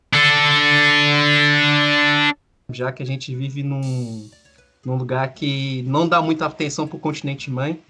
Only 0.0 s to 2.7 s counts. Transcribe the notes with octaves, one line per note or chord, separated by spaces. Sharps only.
D4 A4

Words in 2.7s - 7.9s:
Já que a gente vive num, num lugar que não dá muita atenção para o continente mãe.